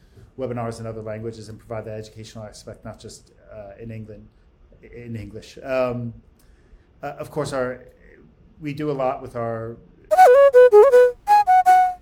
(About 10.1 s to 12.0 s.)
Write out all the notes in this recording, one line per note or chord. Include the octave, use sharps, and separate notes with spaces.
D#5
F#5
B4
C#5
B4
G#4
C#5
B4
G#5
F#5
F#5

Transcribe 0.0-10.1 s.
webinars in other languages and provide that educational aspect, not just uh, in England, in English. Um, uh, of course, our we do a lot with our